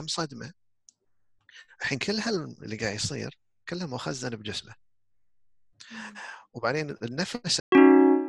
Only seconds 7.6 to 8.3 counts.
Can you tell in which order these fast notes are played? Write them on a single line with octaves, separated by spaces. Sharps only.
F#4 C#4 D#4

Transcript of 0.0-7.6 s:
هم صدمة. الحين كل هال اللي قاعد يصير كله مخزن بجسمه. وبعدين النفس